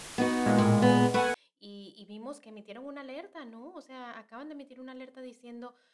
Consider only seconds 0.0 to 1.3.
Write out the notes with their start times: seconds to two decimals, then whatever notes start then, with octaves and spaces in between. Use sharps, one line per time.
0.18 B3 D#4 F#4
0.46 A#2 G#3
0.58 A2
0.82 B3
1.14 A3 B4 F#5 G#5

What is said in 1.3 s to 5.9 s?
y, y vimos que emitieron una alerta, ¿no? O sea, acaban de emitir una alerta diciendo,